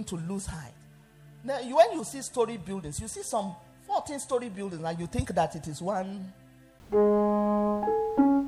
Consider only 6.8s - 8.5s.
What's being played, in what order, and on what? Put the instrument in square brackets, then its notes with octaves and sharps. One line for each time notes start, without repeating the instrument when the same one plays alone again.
[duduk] G#3 [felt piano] G#4
[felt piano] A4 G#5
C#4